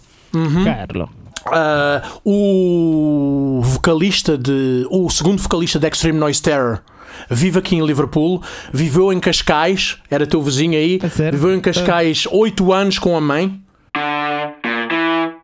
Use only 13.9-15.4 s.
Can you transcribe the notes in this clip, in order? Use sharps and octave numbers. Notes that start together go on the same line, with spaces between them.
D3
A#2
E3